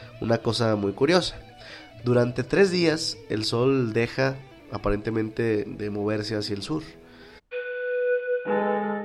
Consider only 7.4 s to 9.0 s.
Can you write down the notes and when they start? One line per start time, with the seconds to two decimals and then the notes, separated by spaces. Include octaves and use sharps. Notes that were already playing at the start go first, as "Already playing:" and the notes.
7.52 B4
8.45 G#3 A4